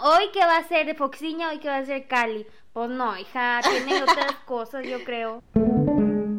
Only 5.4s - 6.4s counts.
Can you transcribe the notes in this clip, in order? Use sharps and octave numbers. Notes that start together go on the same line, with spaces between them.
A3
B3
D3
D4
G#3